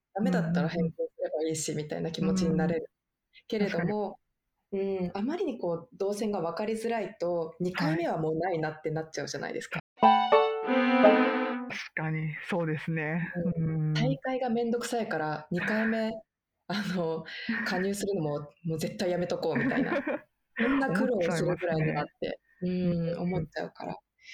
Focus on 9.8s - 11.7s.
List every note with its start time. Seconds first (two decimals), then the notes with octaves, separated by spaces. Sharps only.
10.03 A3 F#5 G5 A5 B5
10.32 A4 D5 A5 C#6 A6
10.67 B3 C4
11.03 G#3 D#4 A4 D#5 G5